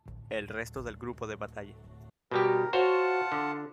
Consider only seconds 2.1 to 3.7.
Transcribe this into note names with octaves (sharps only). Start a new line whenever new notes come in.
B2 G3 G4 A#4
F4 F#4 C5 C#5 F#5 A5
D3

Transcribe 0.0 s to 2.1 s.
El resto del grupo de batalla.